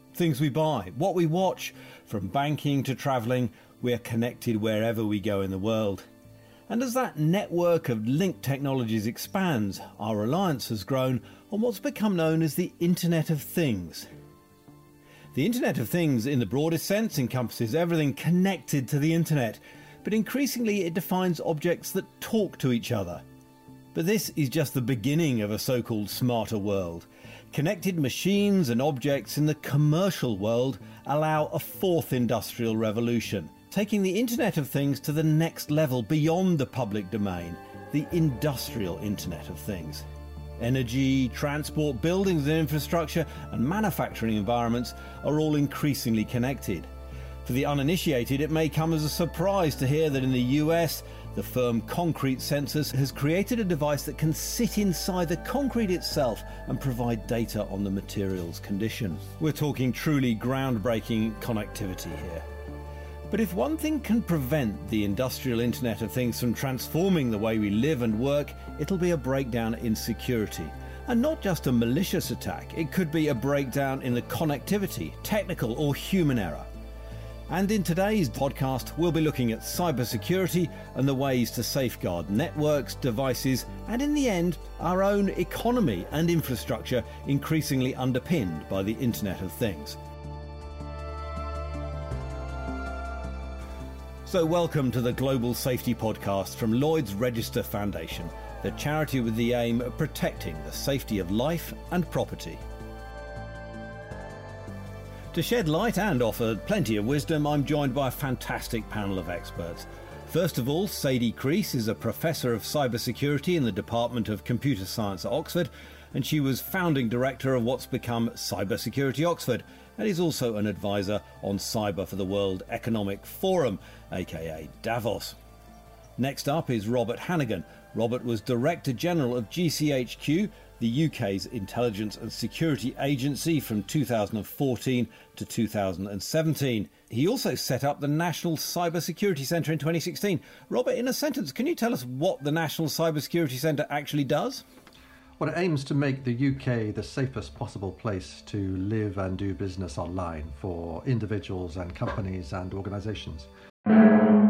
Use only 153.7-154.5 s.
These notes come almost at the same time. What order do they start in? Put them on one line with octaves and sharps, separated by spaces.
G#2 A3 G#3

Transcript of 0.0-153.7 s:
Things we buy, what we watch, from banking to travelling, we're connected wherever we go in the world. And as that network of linked technologies expands, our reliance has grown on what's become known as the Internet of Things. The Internet of Things, in the broadest sense, encompasses everything connected to the Internet, but increasingly it defines objects that talk to each other but this is just the beginning of a so called smarter world. Connected machines and objects in the commercial world allow a fourth industrial revolution, taking the Internet of Things to the next level beyond the public domain, the industrial Internet of Things. Energy, transport, buildings and infrastructure, and manufacturing environments are all increasingly connected. For the uninitiated, it may come as a surprise to hear that in the US, the firm Concrete Sensors has created a device that can sit inside the concrete itself and provide data on the material's condition. We're talking truly groundbreaking connectivity here. But if one thing can prevent the industrial Internet of Things from transforming the way we live and work, it'll be a breakdown in security. And not just a malicious attack, it could be a breakdown in the connectivity, technical or human error. And in today's podcast, we'll be looking at cybersecurity and the ways to safeguard networks, devices, and in the end, our own economy and infrastructure increasingly underpinned by the Internet of Things. So, welcome to the Global Safety Podcast from Lloyd's Register Foundation, the charity with the aim of protecting the safety of life and property. To shed light and offer plenty of wisdom, I'm joined by a fantastic panel of experts. First of all, Sadie Creese is a professor of cybersecurity in the Department of Computer Science at Oxford, and she was founding director of what's become Cybersecurity Oxford, and is also an advisor on cyber for the World Economic Forum, aka Davos. Next up is Robert Hannigan. Robert was Director General of GCHQ, the UK's intelligence and security agency from 2014 to 2017. He also set up the National Cybersecurity Centre in 2016. Robert, in a sentence, can you tell us what the National Cybersecurity Centre actually does? Well, it aims to make the UK the safest possible place to live and do business online for individuals and companies and organisations.